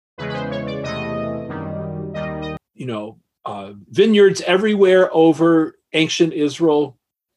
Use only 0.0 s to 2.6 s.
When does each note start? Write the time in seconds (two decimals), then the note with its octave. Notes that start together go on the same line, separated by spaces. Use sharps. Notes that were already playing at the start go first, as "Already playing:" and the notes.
0.18 E2 C#3 E3 G#3 B4
0.29 B4
0.34 C5
0.50 C#5
0.66 D5
0.83 E2 C3 E3 A3 D#5
1.48 F#2 D#3 G3
2.14 D#2 D#3 G3 D#5
2.41 D#5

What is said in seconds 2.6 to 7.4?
you know uh, vineyards everywhere over ancient israel.